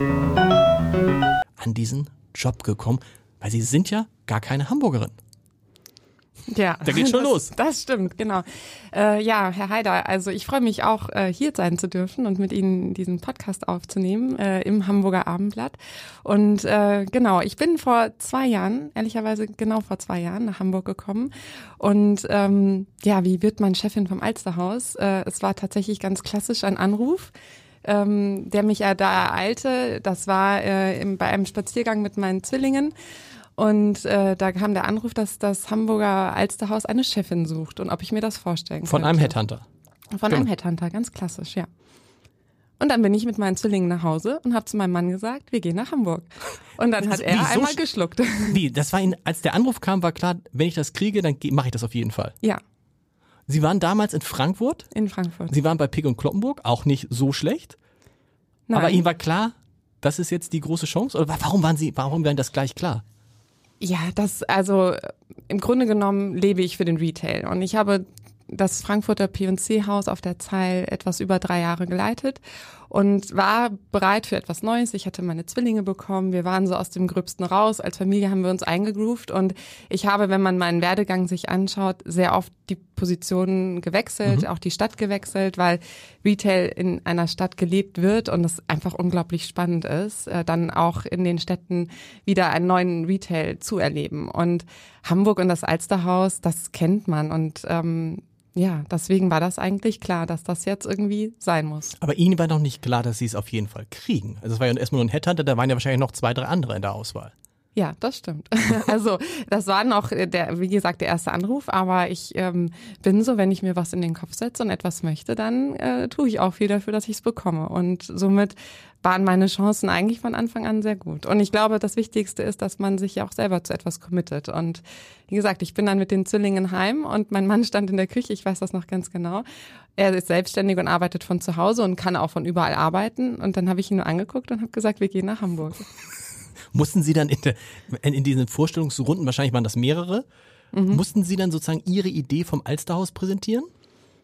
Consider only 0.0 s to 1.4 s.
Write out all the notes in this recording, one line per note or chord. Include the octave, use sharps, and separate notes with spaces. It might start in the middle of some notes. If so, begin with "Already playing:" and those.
Already playing: C#3
E2
E2
F#3 F#5
C#3 E5
E2
E2
F#3
C#3
F#5